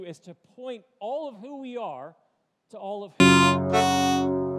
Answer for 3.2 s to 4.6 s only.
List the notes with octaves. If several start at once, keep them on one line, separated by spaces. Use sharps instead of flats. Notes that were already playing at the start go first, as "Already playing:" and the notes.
Already playing: F#2 C#3 F#3 F4
A3 F#4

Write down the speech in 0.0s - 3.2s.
is to point all of who we are to all of